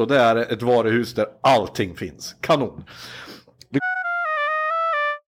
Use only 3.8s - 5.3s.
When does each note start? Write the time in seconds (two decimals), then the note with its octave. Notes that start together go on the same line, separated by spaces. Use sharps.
3.81 F#5
3.95 F#5
4.03 F5
4.25 D#5
4.37 D5
4.48 D#5
4.70 E5
4.93 D5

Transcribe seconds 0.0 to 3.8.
då det är ett varuhus där allting finns. Kanon. Vi